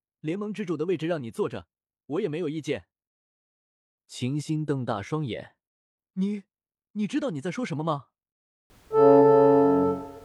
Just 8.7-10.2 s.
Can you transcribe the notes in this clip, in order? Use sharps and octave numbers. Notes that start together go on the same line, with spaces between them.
C#3 A4
C#3
F#2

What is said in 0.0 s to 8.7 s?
联盟之主的位置让你坐着，我也没有意见。”秦心瞪大双眼：“你，你知道你在说什么吗？”